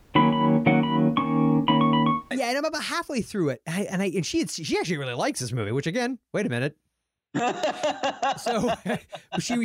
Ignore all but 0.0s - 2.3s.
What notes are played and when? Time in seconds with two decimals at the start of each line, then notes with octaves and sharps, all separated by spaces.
0.15 D#3 F#3 A#3 C#4 B5
0.32 B5
0.66 D#3 F#3 A#3 C#4 F#5
0.83 B5
1.17 D#3 A#3 C#4 C#6
1.68 D#3 A#3 C#4 B5
1.81 C#6
1.93 B5
2.06 C#6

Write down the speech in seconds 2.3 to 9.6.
wife? Yeah, and I'm about halfway through it, and I, and, I, and she had, she actually really likes this movie. Which again, wait a minute. so she